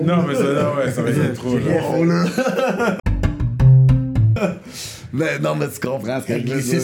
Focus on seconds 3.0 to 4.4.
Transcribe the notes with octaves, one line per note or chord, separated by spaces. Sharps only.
G1
D3
A#2
C3
C4
A2